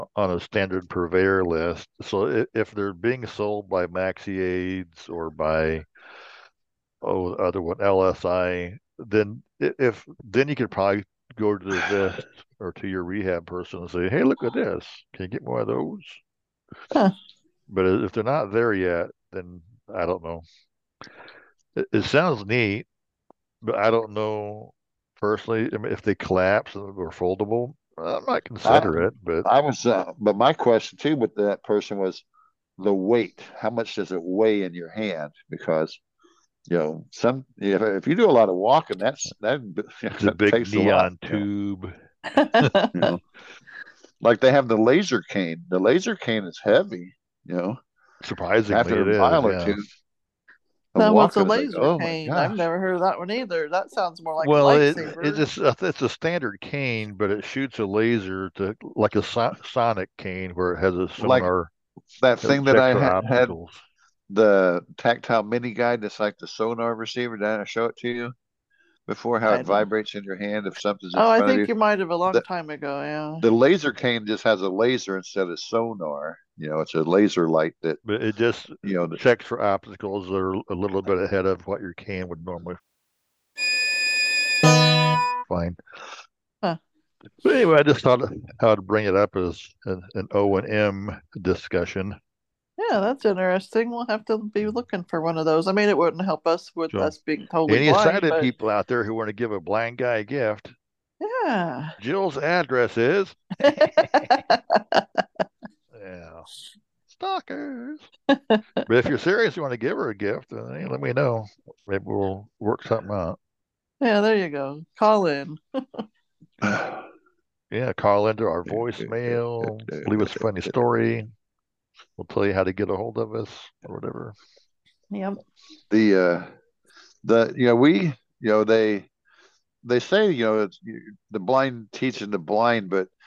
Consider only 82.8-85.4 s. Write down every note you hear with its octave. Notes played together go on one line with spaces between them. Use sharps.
A6 D#7
D#3 B3 D#5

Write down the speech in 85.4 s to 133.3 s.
find. Huh. But anyway, I just thought how to bring it up as an, an O and M discussion. Yeah, that's interesting. We'll have to be looking for one of those. I mean, it wouldn't help us with So, us being totally Any blind, sighted but people out there who want to give a blind guy a gift, yeah. Jill's address is yeah. Stalkers. but if you're serious, you want to give her a gift, then hey, let me know. Maybe we'll work something out. Yeah, there you go. Call in. Yeah, call into our voicemail, leave us a funny story. We'll tell you how to get a hold of us or whatever. Yep. the uh the you know we you know they they say you know it's you, the blind teaching the blind but